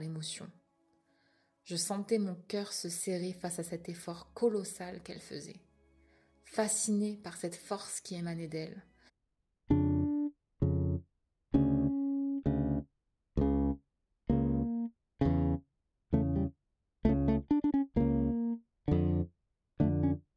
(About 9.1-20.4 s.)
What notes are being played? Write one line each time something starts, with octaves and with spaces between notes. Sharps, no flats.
F2 C#3 D4
F2 C#3
D2 C#3 C#4
D2 C#3
C#2 C#3
C#2 C#3 A#3
E2 C#3
E2 C#3 A3
G3
C#2 C#3 A3
A3
D4
D4
C#4
C#2 C#3 A#3
F2 D3
F2 D3 A3
C#4